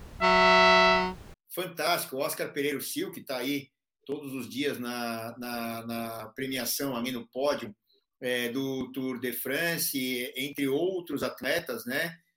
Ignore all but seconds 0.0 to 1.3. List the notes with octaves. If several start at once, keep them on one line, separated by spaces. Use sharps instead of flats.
F#3 E5